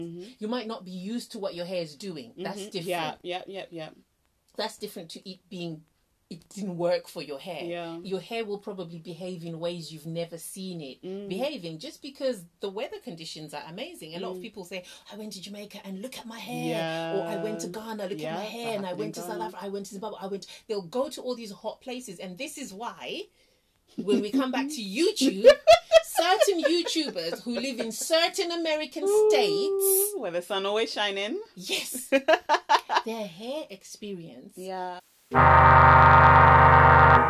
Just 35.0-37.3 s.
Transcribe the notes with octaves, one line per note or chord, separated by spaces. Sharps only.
E2 C3 D#3